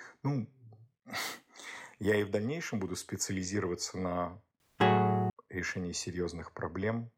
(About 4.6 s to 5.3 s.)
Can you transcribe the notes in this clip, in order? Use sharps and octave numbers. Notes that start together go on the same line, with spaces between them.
A2 F#3 A3 F#4 G#4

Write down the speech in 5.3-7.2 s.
решении серьезных проблем.